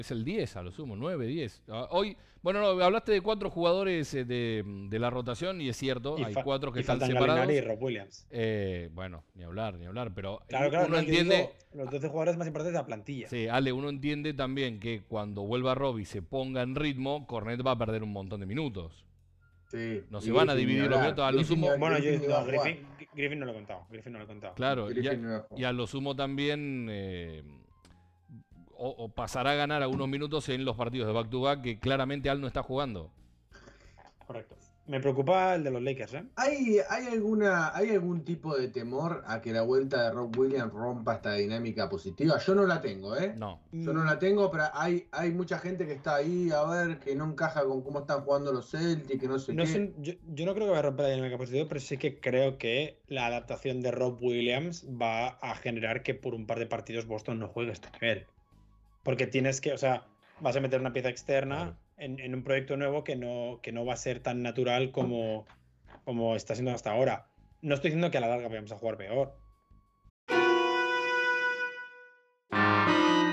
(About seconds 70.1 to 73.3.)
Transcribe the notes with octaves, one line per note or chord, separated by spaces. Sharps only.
F4 F#4 A#4 B4
G#2 F3 G3 A6
F3 D4 D#4 D#5 B5